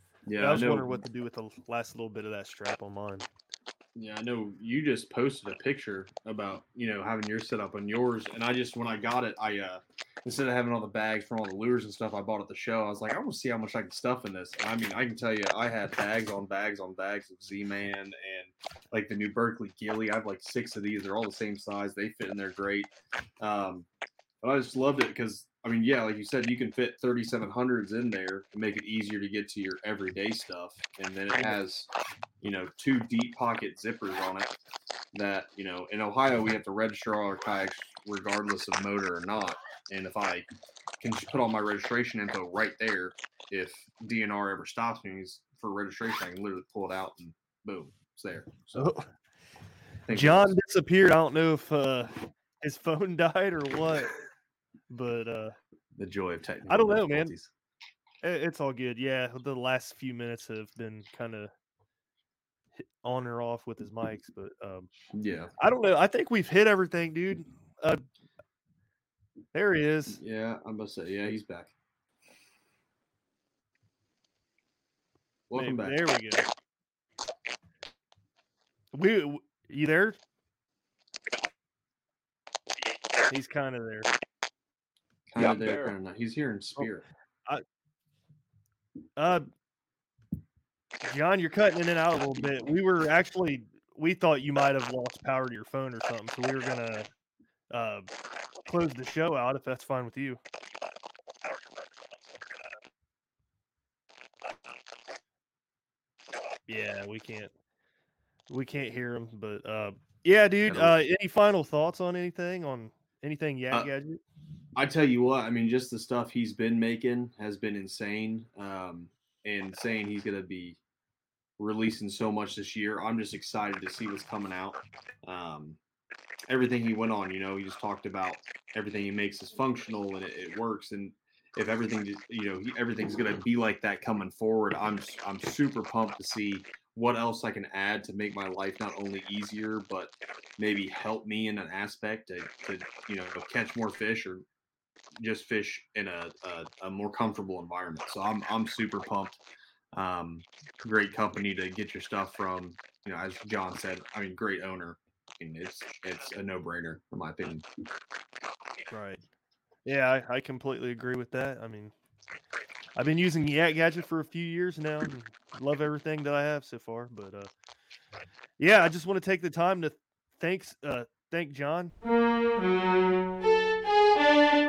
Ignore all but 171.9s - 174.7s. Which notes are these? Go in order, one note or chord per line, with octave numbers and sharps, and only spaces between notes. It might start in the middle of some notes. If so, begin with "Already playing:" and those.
A#3
F#3
A4
G#4
D4